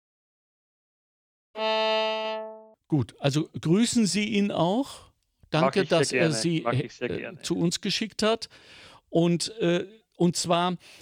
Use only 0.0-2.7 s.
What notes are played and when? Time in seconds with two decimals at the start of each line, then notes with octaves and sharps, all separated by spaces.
1.57 A3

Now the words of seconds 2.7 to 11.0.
Gut, also grüßen Sie ihn auch. Danke, dass er Sie äh, zu uns geschickt hat. Und, äh, und zwar